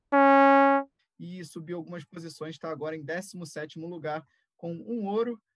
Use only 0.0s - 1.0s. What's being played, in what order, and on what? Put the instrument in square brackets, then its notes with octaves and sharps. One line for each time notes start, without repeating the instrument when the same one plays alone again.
[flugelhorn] C#4